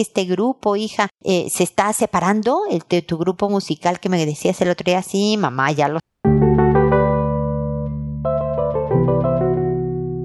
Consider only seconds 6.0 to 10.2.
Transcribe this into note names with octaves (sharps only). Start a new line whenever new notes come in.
D2 D3 A3 G4
F#4 A4
F#4 A4
G4 B4
B4 D5
C5 E5
C5 E5
B4 D5
A4 C5
C2 C3 E3 B3 G4 B4
B4 D5
C5 E5
F#4
F#4